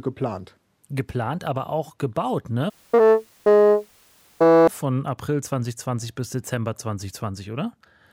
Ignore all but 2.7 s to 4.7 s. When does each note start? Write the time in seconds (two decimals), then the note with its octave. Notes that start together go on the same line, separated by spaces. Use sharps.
2.93 A#3
2.99 A3
3.46 G#3
4.41 E3